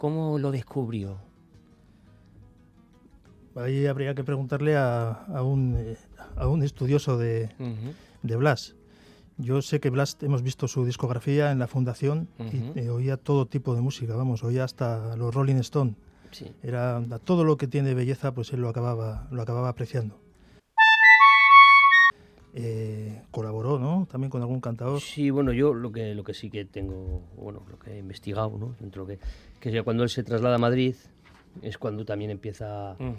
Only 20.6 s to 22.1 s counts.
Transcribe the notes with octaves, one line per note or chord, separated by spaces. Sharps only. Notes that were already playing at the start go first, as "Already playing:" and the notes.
A5
B6
C#6
C#6
A#6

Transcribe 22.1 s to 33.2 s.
Eh, colaboró, ¿no? También con algún cantador. Sí, bueno, yo lo que lo que sí que tengo, bueno, lo que he investigado, ¿no? Dentro que que ya cuando él se traslada a Madrid es cuando también empieza